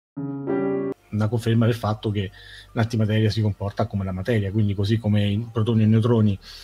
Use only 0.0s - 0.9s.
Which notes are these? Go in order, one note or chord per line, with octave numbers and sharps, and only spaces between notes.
C#3
G3 C#4 G4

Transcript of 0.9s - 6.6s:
una conferma del fatto che l'antimateria si comporta come la materia, quindi così come i protoni e i neutroni